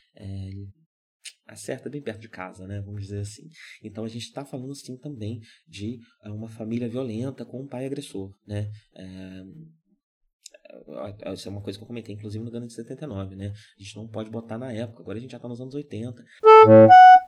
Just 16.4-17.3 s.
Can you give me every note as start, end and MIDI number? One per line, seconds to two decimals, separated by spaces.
16.46 16.62 69
16.64 16.85 45
16.90 17.14 78